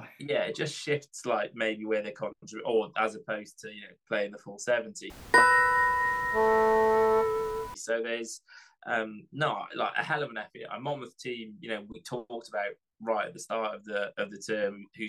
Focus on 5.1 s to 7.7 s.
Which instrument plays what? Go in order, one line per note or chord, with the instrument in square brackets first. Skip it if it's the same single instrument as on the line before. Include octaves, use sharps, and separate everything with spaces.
[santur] B4 E6 [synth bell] A#6
[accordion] A3 [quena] A4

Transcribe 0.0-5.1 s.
yeah, it just shifts like maybe where they contribute, or as opposed to you know playing the full 70.